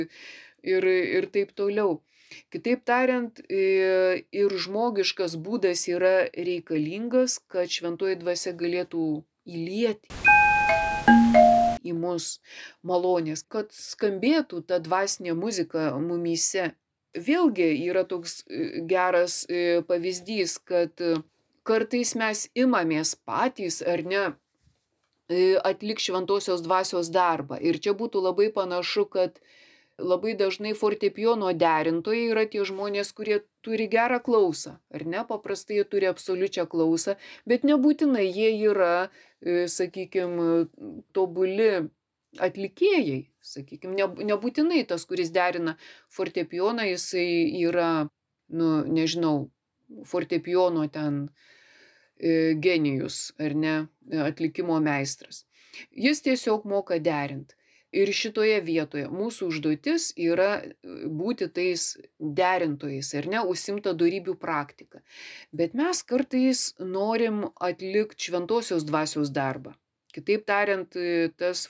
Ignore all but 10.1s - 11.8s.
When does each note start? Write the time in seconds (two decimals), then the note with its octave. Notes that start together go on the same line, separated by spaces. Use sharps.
10.25 G#5 G6 D#7
10.69 E5
11.08 A#3
11.34 D#5 F5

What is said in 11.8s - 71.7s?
į mus malonės, kad skambėtų ta dvasinė muzika mumyse. Vėlgi yra toks e, geras e, pavyzdys, kad kartais mes imamės patys ar ne atlik šventosios dvasios darbą. Ir čia būtų labai panašu, kad labai dažnai fortepijono derintojai yra tie žmonės, kurie turi gerą klausą, ar ne, paprastai jie turi absoliučią klausą, bet nebūtinai jie yra, e, sakykime, tobuli atlikėjai, sakykime, nebūtinai tas, kuris derina fortepijoną, jisai yra, nu, nežinau, fortepijono ten e, genijus, ar ne, atlikimo meistras. Jis tiesiog moka derinti. Ir šitoje vietoje mūsų užduotis yra e, būti tais derintojais ir ne užsimta darybių praktika. Bet mes kartais norim atlikti šventosios dvasios darbą. Kitaip tariant, e, tas